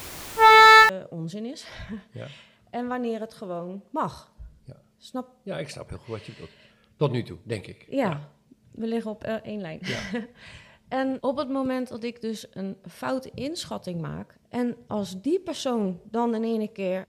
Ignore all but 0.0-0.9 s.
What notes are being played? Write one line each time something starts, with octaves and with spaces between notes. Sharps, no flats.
A4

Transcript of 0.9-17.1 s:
onzin is. Ja. en wanneer het gewoon mag. Ja. Snap ja, ik snap heel goed wat je bedoelt. Tot nu toe, denk ik. ja, we liggen op één lijn. en op het moment dat ik dus een foute inschatting maak... en als die persoon dan in ene keer...